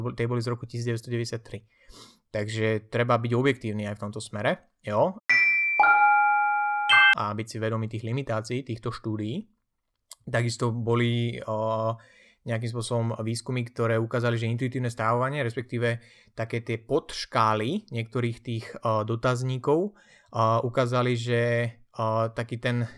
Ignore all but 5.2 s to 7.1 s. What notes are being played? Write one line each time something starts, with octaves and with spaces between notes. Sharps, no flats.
B6 D7
G#5 F6
D6 G6 C7 E7 G7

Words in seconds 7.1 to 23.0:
a byť si vedomý tých limitácií týchto štúdií. Takisto boli o, nejakým spôsobom výskumy, ktoré ukázali, že intuitívne stravovanie, respektíve také tie podškály niektorých tých o, dotazníkov o, ukázali, že o, taký ten